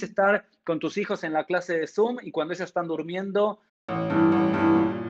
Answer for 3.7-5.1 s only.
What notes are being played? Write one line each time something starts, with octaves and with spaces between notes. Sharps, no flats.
A1
G2 E3
A1
G2 E3
A#2